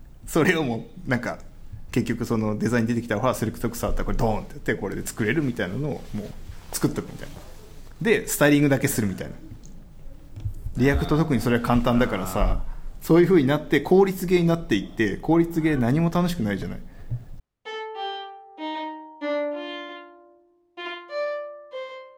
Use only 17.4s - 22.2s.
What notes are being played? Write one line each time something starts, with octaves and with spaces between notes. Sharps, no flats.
A4
G4
D#4
D4
F4
F4
D5
C5